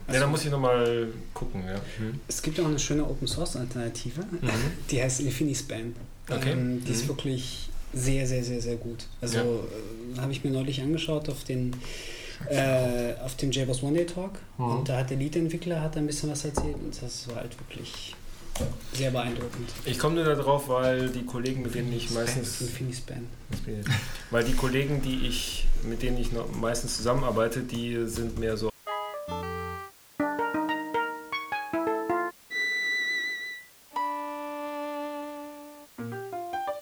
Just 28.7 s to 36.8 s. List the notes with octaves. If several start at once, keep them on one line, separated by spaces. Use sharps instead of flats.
G#4 D#5 G#5 B5
D5
F2 D4 A4
G4
D4
A#4
D#4
A#5
A#4
C#6
G#5
E4
A4
F4
B6
D4 B5
A#2
G4
F4
G5
D5